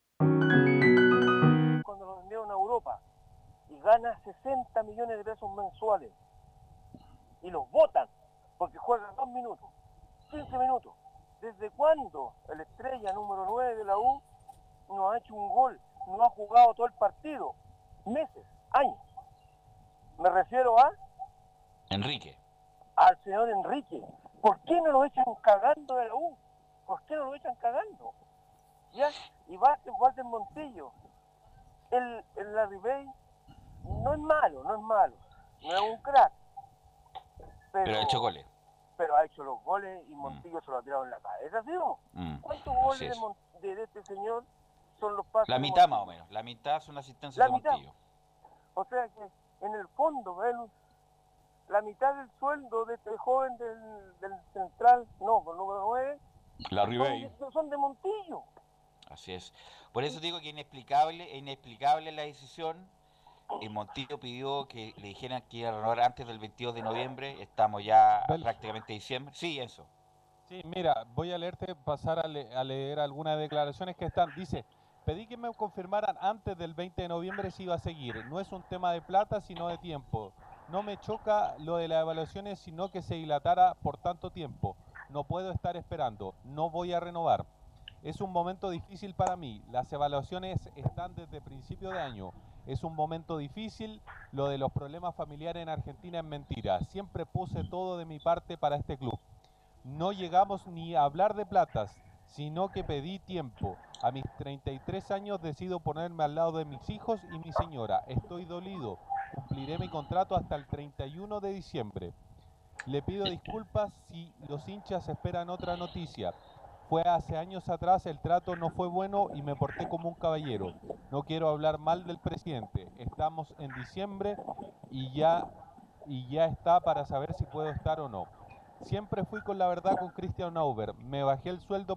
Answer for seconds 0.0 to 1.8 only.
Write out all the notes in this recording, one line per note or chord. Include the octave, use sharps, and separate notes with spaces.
D#3 F#3 C#4
F#6
C#3 F#3 B3 G#6
C#7
B2 F#3 B3 B6
F#6
B2 F#3 B3 D#6
F#6
D#6
D#3 B3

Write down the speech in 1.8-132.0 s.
cuando lo vendieron a Europa y gana 60 millones de pesos mensuales. Y los votan porque juegan dos minutos, 15 minutos. ¿Desde cuándo el estrella número 9 de la U no ha hecho un gol? No ha jugado todo el partido. Meses, años. Me refiero a... Enrique. Al señor Enrique. ¿Por qué no lo echan cagando de la U? ¿Por qué no lo echan cagando? ¿Ya? Y Walter Montillo, el, el Larry Bay no es malo, no es malo, no es un crack. Pero, ha hecho goles. Pero ha hecho los goles y Montillo se lo ha tirado en la cabeza, ¿sí o mm. ¿Cuántos goles de, este señor son los pasos? La mitad más o menos, la mitad son asistencias de Montillo. O sea que en el fondo, ven, la mitad del sueldo de este joven del, del central, no, por número 9, la son, son de Montillo. Así es. Por eso digo que inexplicable, inexplicable la decisión. El Montillo pidió que le dijeran que iba a renovar antes del 22 de noviembre. Estamos ya prácticamente diciembre. Sí, eso. Sí, mira, voy a leerte, pasar a, leer algunas declaraciones que están. Dice, pedí que me confirmaran antes del 20 de noviembre si iba a seguir. No es un tema de plata, sino de tiempo. No me choca lo de las evaluaciones, sino que se dilatara por tanto tiempo. No puedo estar esperando. No voy a renovar. Es un momento difícil para mí. Las evaluaciones están desde principio de año. Es un momento difícil. Lo de los problemas familiares en Argentina es mentira. Siempre puse todo de mi parte para este club. No llegamos ni a hablar de platas, sino que pedí tiempo. A mis 33 años decido ponerme al lado de mis hijos y mi señora. Estoy dolido. Cumpliré mi contrato hasta el 31 de diciembre. Le pido disculpas si los hinchas esperan otra noticia. Fue hace años atrás, el trato no fue bueno y me porté como un caballero. No quiero hablar mal del presidente. Estamos en diciembre y ya, y ya está para saber si puedo estar o no. Siempre fui con la verdad con Christian Nauber. Me bajé el sueldo